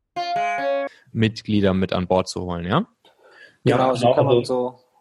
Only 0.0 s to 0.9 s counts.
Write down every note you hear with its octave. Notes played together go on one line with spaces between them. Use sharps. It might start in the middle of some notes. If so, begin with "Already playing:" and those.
F4
G#3
C#4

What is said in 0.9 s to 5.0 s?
Mitglieder mit an Bord zu holen, ja? Ja, genau, so kann man so.